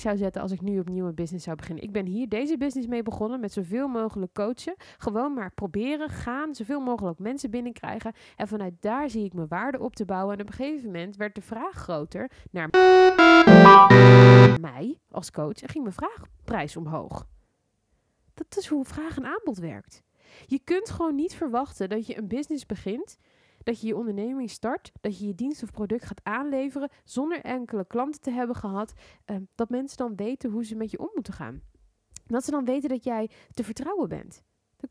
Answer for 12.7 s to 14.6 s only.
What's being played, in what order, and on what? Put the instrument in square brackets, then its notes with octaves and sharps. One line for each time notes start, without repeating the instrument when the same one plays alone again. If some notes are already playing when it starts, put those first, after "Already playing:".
[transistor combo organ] F#4
E4 F5
[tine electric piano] F3 G3 A3 [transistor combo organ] G4
[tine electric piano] G5 B5 D6
[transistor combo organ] B2 G3 [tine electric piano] A#6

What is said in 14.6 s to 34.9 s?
mij als coach en ging mijn vraagprijs omhoog. Dat is hoe vraag en aanbod werkt. Je kunt gewoon niet verwachten dat je een business begint, dat je je onderneming start, dat je je dienst of product gaat aanleveren zonder enkele klanten te hebben gehad, uh, dat mensen dan weten hoe ze met je om moeten gaan. Dat ze dan weten dat jij te vertrouwen bent. Dat